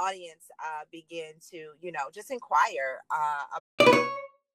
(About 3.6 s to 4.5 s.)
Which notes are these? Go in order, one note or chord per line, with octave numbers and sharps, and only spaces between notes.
D5
B4
C#5